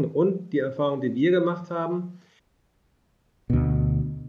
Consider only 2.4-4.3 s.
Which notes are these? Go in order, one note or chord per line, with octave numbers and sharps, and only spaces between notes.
D2 B2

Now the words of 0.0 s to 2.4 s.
Und die Erfahrung, die wir gemacht haben,